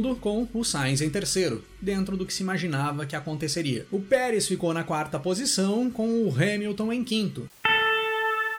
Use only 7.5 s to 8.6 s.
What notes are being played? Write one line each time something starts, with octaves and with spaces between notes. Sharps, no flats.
A4